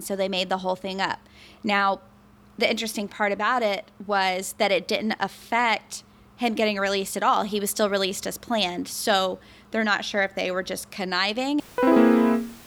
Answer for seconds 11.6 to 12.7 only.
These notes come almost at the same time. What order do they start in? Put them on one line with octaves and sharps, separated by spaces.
B4 C4 E4 G#4 A#3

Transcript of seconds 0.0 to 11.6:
so they made the whole thing up. Now, the interesting part about it was that it didn't affect him getting released at all. He was still released as planned. So they're not sure if they were just conniving